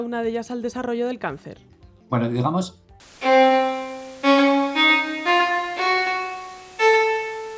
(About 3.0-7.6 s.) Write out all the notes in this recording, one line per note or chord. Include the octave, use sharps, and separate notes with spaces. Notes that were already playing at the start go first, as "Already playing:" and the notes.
C4
C#4
D#4
F4
F#4
A4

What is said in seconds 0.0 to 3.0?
una de ellas al desarrollo del cáncer? Bueno, digamos